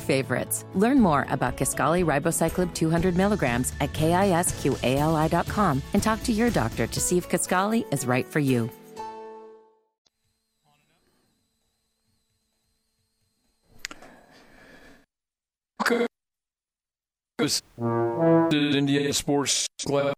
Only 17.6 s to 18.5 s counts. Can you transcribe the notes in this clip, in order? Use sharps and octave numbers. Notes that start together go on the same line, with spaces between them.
A#2
E3